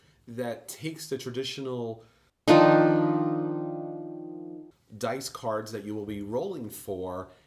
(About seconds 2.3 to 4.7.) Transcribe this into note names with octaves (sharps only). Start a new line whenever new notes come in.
D#3 F3 D4 D#4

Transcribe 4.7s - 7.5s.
dice cards that you will be rolling for